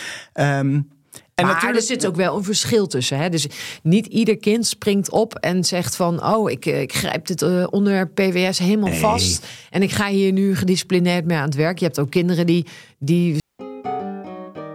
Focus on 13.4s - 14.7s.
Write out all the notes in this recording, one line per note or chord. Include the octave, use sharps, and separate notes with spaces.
C4 G#4
C3 G#4 A4 F#5
G3 D4
F#3 D#4
D#3 A#4 D5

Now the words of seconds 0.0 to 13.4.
Ehm, En maar natuurlijk- er zit ook wel een verschil tussen. Hè? Dus niet ieder kind springt op en zegt van... oh, ik, eh, ik grijp dit eh, onderwerp PWS helemaal Nee. vast... en ik ga hier nu gedisciplineerd mee aan het werk. Je hebt ook kinderen die, die